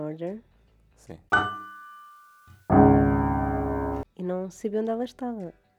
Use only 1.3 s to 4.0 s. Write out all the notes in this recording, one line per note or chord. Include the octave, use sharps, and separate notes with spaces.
D6 F#6
G#1 C#2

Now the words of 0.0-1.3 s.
order Sim.